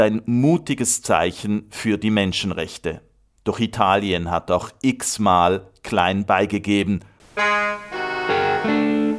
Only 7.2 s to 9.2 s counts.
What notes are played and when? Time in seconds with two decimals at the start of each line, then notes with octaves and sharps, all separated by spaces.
7.36 G#3
7.92 C3 D#3 F#4
8.29 G#4 A#4 G5
8.64 A3 D4